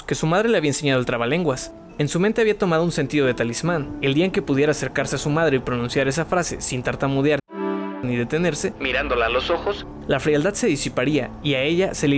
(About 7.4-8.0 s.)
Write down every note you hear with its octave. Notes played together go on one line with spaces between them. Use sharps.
G3 D4 E4